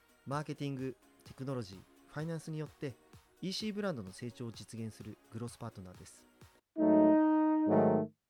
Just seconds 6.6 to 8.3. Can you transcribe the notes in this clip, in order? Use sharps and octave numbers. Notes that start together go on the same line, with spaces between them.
G#2 F#3 A3 D#4
G#2 D#3 F#3 A3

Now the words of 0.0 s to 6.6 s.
マーケティングテクノロジーファイナンスによって EC ブランドの成長を実現するグロスパートナーです。